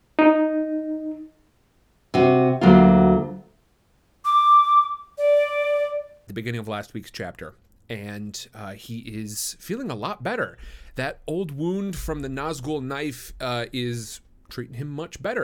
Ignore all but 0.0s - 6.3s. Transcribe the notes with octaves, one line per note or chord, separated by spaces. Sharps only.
D#4
C3 F#4
D2 F#3 A#3 F4
D6
D5